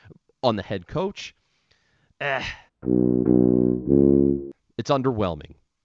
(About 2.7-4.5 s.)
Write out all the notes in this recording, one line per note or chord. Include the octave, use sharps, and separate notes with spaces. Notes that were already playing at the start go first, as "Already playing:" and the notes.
B1
B1
C#2